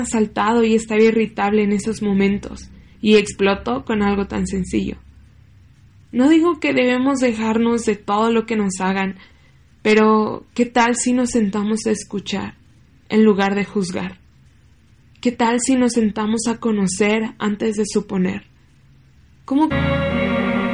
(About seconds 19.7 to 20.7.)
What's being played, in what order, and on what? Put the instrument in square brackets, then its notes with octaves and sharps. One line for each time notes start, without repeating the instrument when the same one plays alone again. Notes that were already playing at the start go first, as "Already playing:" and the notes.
Already playing: [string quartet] E2 C#3 G#3 C#4 C#5
B2 G3 A#3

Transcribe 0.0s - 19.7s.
asaltado y estaba irritable en esos momentos y explotó con algo tan sencillo? No digo que debemos dejarnos de todo lo que nos hagan, pero ¿qué tal si nos sentamos a escuchar en lugar de juzgar? ¿Qué tal si nos sentamos a conocer antes de suponer? ¿Cómo